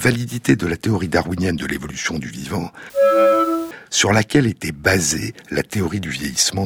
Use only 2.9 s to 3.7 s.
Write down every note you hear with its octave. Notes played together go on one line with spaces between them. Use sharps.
C#5 E6
E4
E4
E4